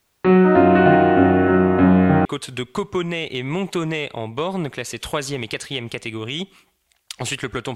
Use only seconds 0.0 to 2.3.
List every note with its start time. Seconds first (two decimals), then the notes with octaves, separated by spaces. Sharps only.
0.24 F#3 F#4
0.45 D#4
0.55 F#2 F4
0.75 F#4
0.86 D#3 F4
1.17 F#2
1.47 F#3
1.79 F#2
2.09 D#3